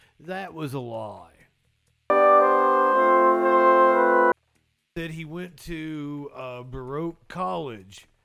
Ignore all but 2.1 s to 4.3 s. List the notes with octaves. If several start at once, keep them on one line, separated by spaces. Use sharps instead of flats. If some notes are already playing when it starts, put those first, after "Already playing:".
Already playing: B3 D4 G4 D5
C5
A3 C4 F4
C5
B4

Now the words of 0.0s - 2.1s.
That was a lie.